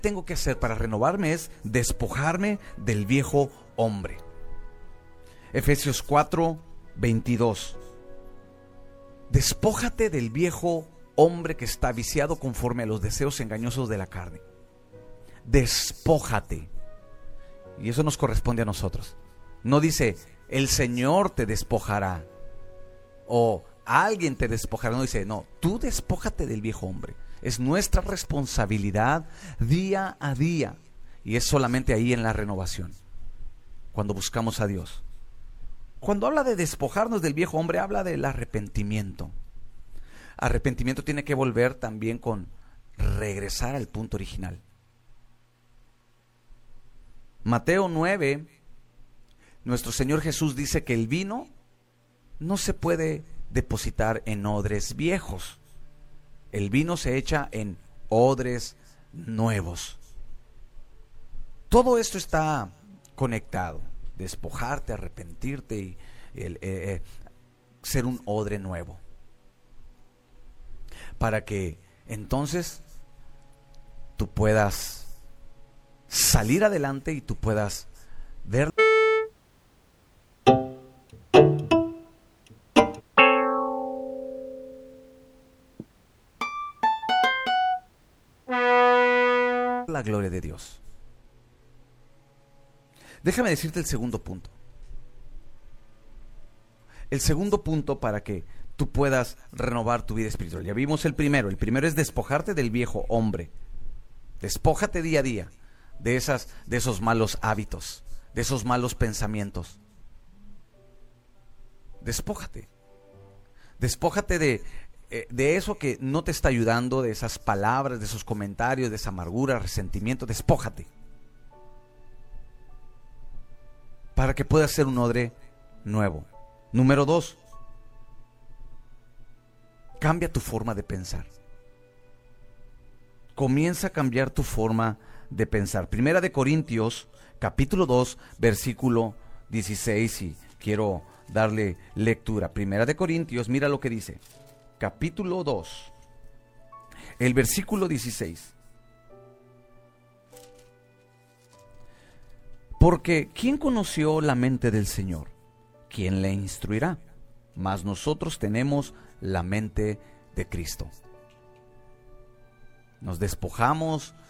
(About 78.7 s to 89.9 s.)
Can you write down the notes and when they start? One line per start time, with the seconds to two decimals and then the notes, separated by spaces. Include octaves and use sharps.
78.79 A4
80.47 C3 G4
81.34 D3 E3 D4 D#4 F#4
81.71 E4
82.76 D4 D#4 A#4 G5 B5 C6
83.17 C4 A4 C#5 G#5
86.41 D6
86.83 A5
87.09 F#5
87.23 C5
87.46 F#5
88.50 B3